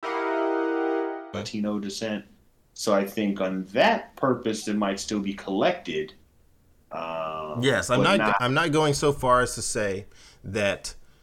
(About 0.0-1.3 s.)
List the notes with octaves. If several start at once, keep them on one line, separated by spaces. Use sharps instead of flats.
E4 G4 A#4 D#5 F5 F#5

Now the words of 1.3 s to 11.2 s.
Latino descent. So I think on that purpose, it might still be collected. Uh, yes, I'm not, not. I'm not going so far as to say that